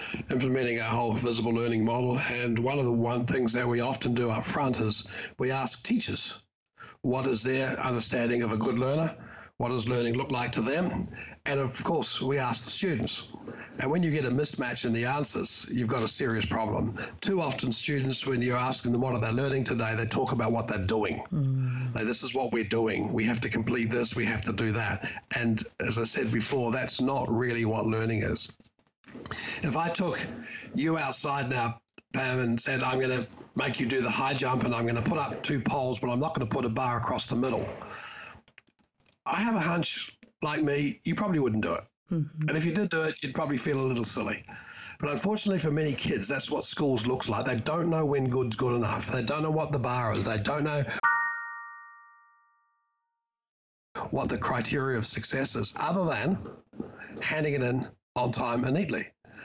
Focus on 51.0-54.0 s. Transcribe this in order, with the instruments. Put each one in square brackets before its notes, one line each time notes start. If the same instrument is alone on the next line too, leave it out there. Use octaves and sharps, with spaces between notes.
[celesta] A#5 D6 F6 F#6 A#6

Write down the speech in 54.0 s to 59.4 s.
what the criteria of success is, other than handing it in on time and neatly.